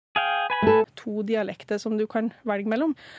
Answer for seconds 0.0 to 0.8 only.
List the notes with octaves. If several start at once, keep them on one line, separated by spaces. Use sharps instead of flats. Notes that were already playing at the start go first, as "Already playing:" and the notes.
G#4 F5 G5
B4 G#5 B5
A3 A4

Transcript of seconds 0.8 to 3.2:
to dialekter som du kan velge mellom.